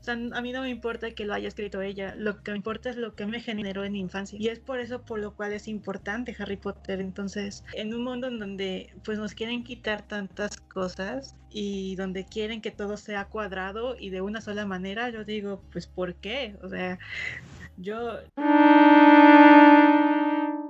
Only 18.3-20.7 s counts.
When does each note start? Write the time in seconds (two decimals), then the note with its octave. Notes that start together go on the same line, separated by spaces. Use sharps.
18.42 D4 D#4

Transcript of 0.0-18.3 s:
O sea, a mí no me importa que lo haya escrito ella, lo que me importa es lo que me generó en mi infancia. Y es por eso por lo cual es importante Harry Potter. Entonces, en un mundo en donde pues nos quieren quitar tantas cosas y donde quieren que todo sea cuadrado y de una sola manera, yo digo, pues ¿por qué? O sea, yo,